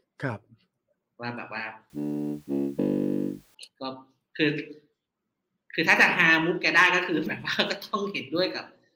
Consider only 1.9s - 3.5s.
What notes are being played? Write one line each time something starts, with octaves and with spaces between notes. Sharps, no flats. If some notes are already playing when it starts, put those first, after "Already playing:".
D2
C#2
G1